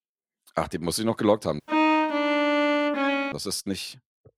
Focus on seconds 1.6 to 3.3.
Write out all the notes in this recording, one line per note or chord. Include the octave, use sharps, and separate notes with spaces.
D#4
D4
C#4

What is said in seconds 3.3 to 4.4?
Das ist nicht,